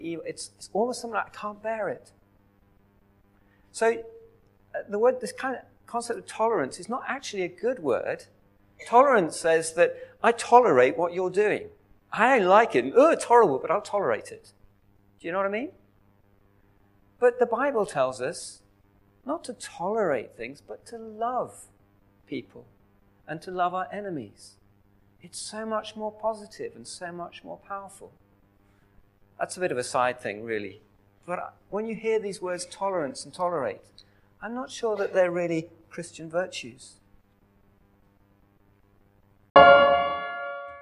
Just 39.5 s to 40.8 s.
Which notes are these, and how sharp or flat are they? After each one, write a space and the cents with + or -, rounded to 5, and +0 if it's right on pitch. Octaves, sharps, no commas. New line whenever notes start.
C#5 +35 F5 +0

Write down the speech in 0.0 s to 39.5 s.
evil, it's, it's almost something like, I can't bear it. So uh, the word, this kind of concept of tolerance is not actually a good word. Tolerance says that I tolerate what you're doing. I don't like it. Oh, it's horrible, but I'll tolerate it. Do you know what I mean? But the Bible tells us not to tolerate things, but to love people and to love our enemies. It's so much more positive and so much more powerful. That's a bit of a side thing, really. But when you hear these words tolerance and tolerate, I'm not sure that they're really Christian virtues.